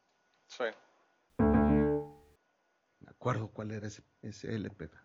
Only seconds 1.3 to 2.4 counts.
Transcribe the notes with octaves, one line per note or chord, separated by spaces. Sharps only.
D2
D2
D3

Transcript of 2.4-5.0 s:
Me acuerdo cuál era ese, ese LP.